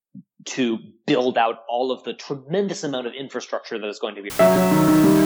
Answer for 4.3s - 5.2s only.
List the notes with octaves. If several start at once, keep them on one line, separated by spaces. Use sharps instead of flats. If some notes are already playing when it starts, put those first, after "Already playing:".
F#3 E5
F#3
D#3
D#3
G3